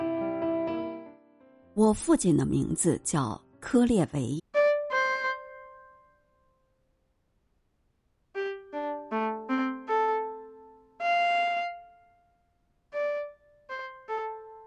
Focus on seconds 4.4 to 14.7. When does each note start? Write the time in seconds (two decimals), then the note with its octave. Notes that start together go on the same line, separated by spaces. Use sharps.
4.54 D5
4.92 C5
8.35 G4
8.74 D4
9.11 A3
9.49 C4
9.88 A4
11.02 F5
12.93 D5
13.70 C5
14.08 A4